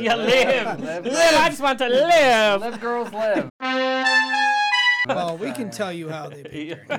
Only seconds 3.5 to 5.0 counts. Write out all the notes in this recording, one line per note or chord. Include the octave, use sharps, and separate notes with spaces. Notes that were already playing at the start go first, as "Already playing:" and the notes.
C4
A5
G#5
B5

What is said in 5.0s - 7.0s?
Well, we can tell you how they picked her.